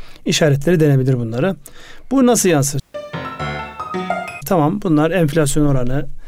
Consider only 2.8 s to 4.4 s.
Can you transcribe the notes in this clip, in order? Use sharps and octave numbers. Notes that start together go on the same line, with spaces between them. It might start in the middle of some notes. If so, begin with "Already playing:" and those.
D5
F1
E6
D2
A5
D#6
F#3
F5
D#7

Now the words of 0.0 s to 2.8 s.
işaretleri denebilir bunlara. Bu nasıl yansır?